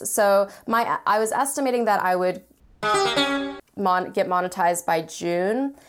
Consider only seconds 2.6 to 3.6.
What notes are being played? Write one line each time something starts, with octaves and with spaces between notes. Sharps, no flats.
G#3
G4
A#3
C#4